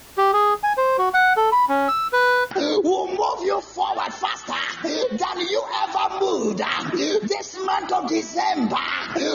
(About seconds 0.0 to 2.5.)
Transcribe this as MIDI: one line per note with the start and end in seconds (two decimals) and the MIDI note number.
0.18 0.31 67
0.33 0.54 68
0.63 0.73 80
0.78 0.97 72
0.98 1.09 66
1.14 1.33 78
1.37 1.50 69
1.52 1.65 83
1.69 1.88 61
1.88 2.07 88
2.13 2.44 71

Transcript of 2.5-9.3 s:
will move you forward faster than you ever moved. This month of December